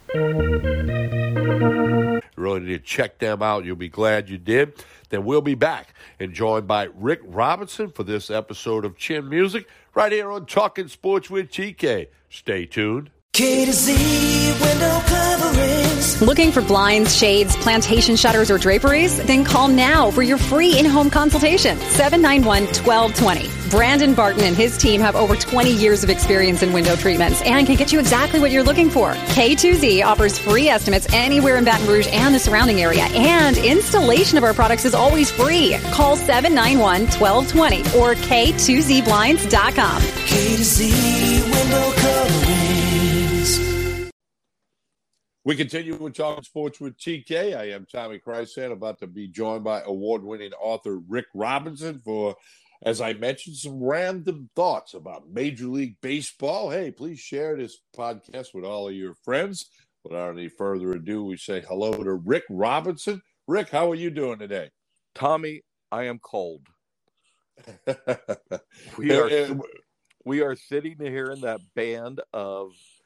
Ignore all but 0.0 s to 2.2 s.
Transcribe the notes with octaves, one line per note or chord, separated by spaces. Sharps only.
C5
D#3 A#4
D#2 A#4
D#2 C5
A#2 D#5
A#2 D#5
D#4 C5
A#4
C5
A#3 A#4
A#2